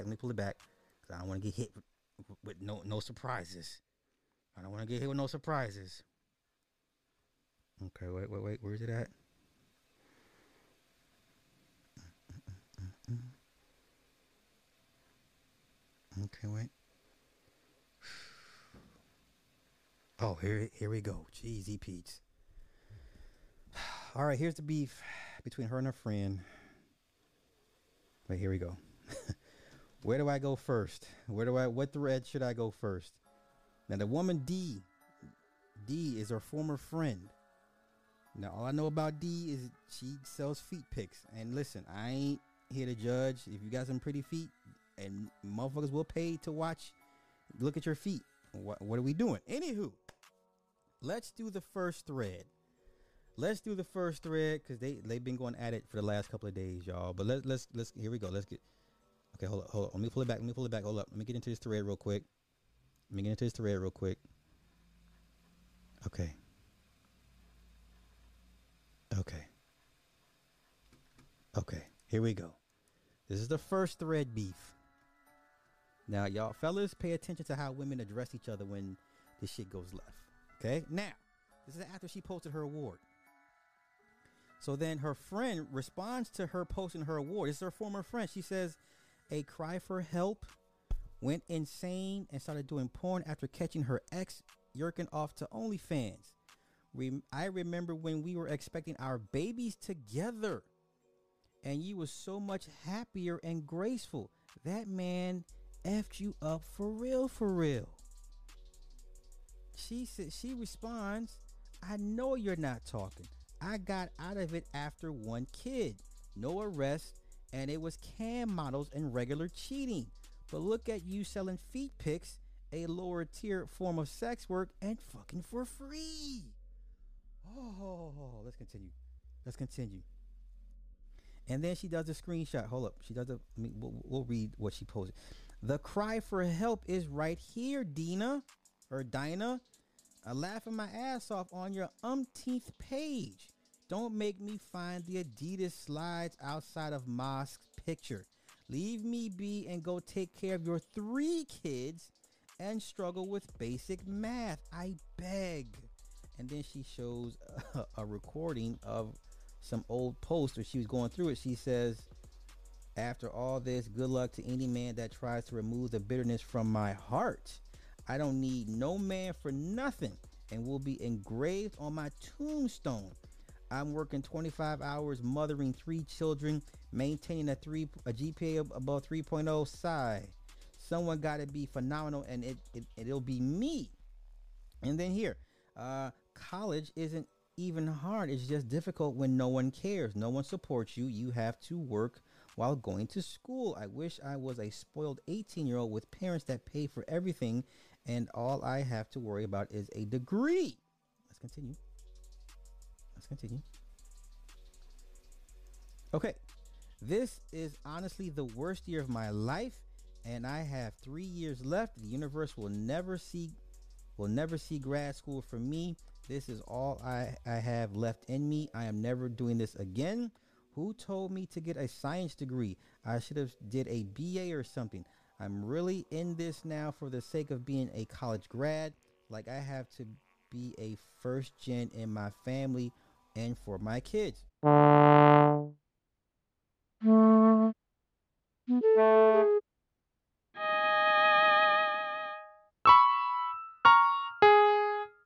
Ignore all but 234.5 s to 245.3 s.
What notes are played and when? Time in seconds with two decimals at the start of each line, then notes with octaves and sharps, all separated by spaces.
234.65 D3
237.02 A3
238.68 B3
238.82 A4
238.97 A3
239.33 G#4
240.59 D#5 G#5
242.85 B5 C#6 E6
243.85 A#5 C#6 F6
244.42 G#4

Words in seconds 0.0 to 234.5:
Let me pull it back because I don't want to get hit with, with no no surprises. I don't want to get hit with no surprises. Okay, wait, wait, wait. Where's it at? Okay, wait. Oh, here here we go. Jeezy Pete's. All right, here's the beef between her and her friend. Wait, here we go. Where do I go first? Where do I what thread should I go first? Now the woman D D is her former friend. Now all I know about D is she sells feet pics. And listen, I ain't here to judge. If you got some pretty feet and motherfuckers will pay to watch look at your feet. What what are we doing? Anywho, let's do the first thread. Let's do the first thread because they they've been going at it for the last couple of days, y'all. But let's let's let's here we go. Let's get okay. Hold up, hold up. Let me pull it back. Let me pull it back. Hold up. Let me get into this thread real quick. Let me get into this thread real quick. Okay. Okay. Okay. Here we go. This is the first thread beef. Now, y'all fellas, pay attention to how women address each other when this shit goes left. Okay? Now, this is after she posted her award. So then her friend responds to her posting her award. Is her former friend. She says, A cry for help went insane and started doing porn after catching her ex yerking off to OnlyFans. Rem- I remember when we were expecting our babies together and you was so much happier and graceful. That man effed you up for real, for real. She said she responds, I know you're not talking. I got out of it after one kid. No arrest, and it was cam models and regular cheating. But look at you selling feet pics, a lower tier form of sex work, and fucking for free. Oh, let's continue. Let's continue. And then she does a screenshot. Hold up. She does a. I mean, we'll, we'll read what she posted. The cry for help is right here, Dina or Dinah. I'm laughing my ass off on your umpteenth page. Don't make me find the Adidas slides outside of Mosque's picture. Leave me be and go take care of your three kids and struggle with basic math. I beg. And then she shows a, a recording of some old post where she was going through it. She says, After all this, good luck to any man that tries to remove the bitterness from my heart. I don't need no man for nothing and will be engraved on my tombstone. I'm working 25 hours, mothering three children, maintaining a three a GPA above 3.0. Sigh. Someone got to be phenomenal, and it, it it'll be me. And then here, uh, college isn't even hard. It's just difficult when no one cares, no one supports you. You have to work while going to school. I wish I was a spoiled 18 year old with parents that pay for everything, and all I have to worry about is a degree. Let's continue. Let's continue. Okay, this is honestly the worst year of my life, and I have three years left. The universe will never see will never see grad school for me. This is all I, I have left in me. I am never doing this again. Who told me to get a science degree? I should have did a BA or something. I'm really in this now for the sake of being a college grad. Like I have to be a first gen in my family and for my kids.